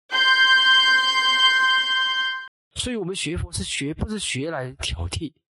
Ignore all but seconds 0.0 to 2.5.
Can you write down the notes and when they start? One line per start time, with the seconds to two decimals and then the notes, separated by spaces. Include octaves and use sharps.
0.12 C6 G6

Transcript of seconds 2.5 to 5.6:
所以我们学佛是学，不是学来挑剔，